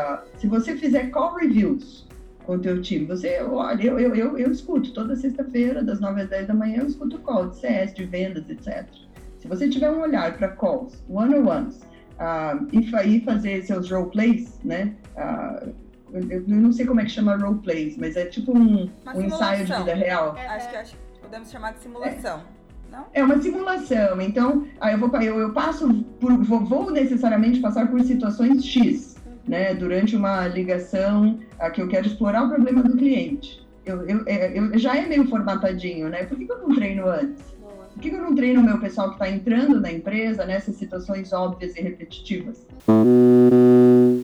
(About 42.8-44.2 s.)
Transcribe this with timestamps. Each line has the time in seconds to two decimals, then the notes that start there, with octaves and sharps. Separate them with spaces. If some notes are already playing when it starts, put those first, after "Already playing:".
42.88 A2
43.04 B2
43.51 B2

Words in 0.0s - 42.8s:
se você fizer call reviews com o teu time, você, olha, eu, eu, eu, eu escuto toda sexta-feira, das 9 às 10 da manhã, eu escuto call de CS, de vendas, etc. Se você tiver um olhar para calls, one-on-ones, uh, e, e fazer seus role plays, né? Uh, eu, não sei como é que chama role plays, mas é tipo um, um ensaio de vida real. É, acho que acho, podemos chamar de simulação. É. Não? É uma simulação. Então, aí eu, vou, eu, eu passo por, vou, vou, necessariamente passar por situações X, né? Durante uma ligação a que eu quero explorar o problema do cliente. Eu, eu, é, eu já é meio formatadinho, né? Por que, que eu não treino antes? Por que, que eu não treino o meu pessoal que está entrando na empresa nessas situações óbvias e repetitivas?